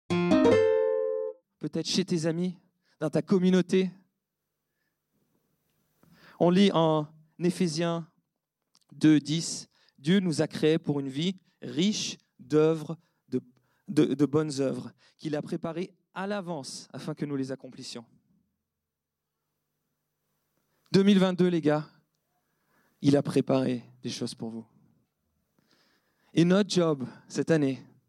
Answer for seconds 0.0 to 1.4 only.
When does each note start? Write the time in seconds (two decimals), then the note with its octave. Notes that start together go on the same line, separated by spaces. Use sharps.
0.10 F3
0.31 C4 D#4
0.44 A#4
0.51 A4 C5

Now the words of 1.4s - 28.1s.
peut-être chez tes amis, dans ta communauté. On lit en Éphésiens 2, 10, Dieu nous a créés pour une vie riche d'œuvres, de, bonnes œuvres, qu'il a préparées à l'avance afin que nous les accomplissions. 2022, les gars, il a préparé des choses pour vous. Et notre job cette année,